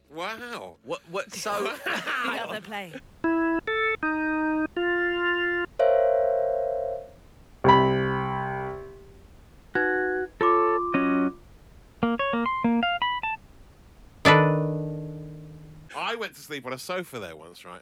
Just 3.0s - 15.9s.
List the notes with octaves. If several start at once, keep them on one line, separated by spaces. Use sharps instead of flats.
E4
A4
D#4
F4
A#4 C5 C#5 E5 F5
C2 B5
D#4 F#4 B4 G#6
F4 A4 C#5 C6 D6
F#3 C#4 D#5
A#3
C#5
A#3
C6
A#3
F5
B5
A5
D#3 D4 A4 B4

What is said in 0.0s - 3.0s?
Wow. What? What? So the other place.